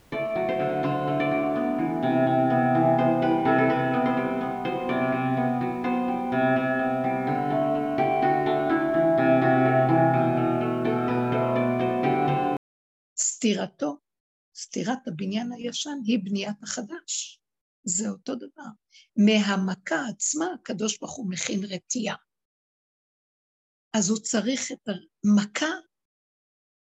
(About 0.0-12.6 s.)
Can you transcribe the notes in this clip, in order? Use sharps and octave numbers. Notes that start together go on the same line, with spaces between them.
A3 D5
F#3
C5
D3
D3 C5
A3
D5
F#3
B3
E3
C3
C3
B3
E3
B3 C5
G3 B4
C3 A4
A4
C3 B4
B3
C5
G3
B3
F#3 C5
C3 D5
C3
B3
F#3
B3 C5
G3
C3
C3
B3
G3
D3
A3
A3
D3 G4
D3 F#4
A3 D4
A3 E4
E3
C3
C3 F#4
A3
E3
B2
A3
A3
B2 A4
B2 B4
A3 C5
B3 D5
F#3 C5
D3 G4
D3 C5